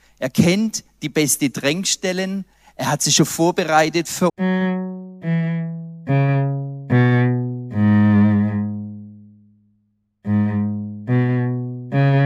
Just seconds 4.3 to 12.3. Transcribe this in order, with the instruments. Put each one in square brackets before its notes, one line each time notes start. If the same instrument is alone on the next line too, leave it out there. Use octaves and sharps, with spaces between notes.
[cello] F#3
E3
C#3
B2
G#2
G#2
B2
C#3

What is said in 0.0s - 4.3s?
Er kennt die beste Drängstellen. Er hat sich schon vorbereitet für